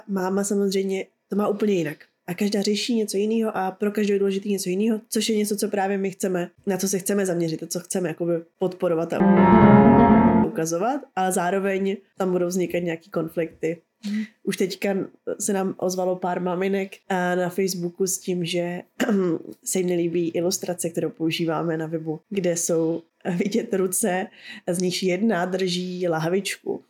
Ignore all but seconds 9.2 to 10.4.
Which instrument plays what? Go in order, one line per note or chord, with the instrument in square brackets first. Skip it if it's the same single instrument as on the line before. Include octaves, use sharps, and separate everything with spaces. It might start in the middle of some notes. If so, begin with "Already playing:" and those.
Already playing: [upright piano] F3 [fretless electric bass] G3
[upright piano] F#2
[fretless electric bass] A3
[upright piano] C#3 [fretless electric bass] G#3
[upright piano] F#2 [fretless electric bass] A#3
[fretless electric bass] A#3
[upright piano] F3 [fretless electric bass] A3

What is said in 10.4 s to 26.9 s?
ukazovat, ale zároveň tam budou vznikat nějaký konflikty. Už teďka se nám ozvalo pár maminek na Facebooku s tím, že se jim nelíbí ilustrace, kterou používáme na webu, kde jsou vidět ruce, z nich jedna drží lahvičku.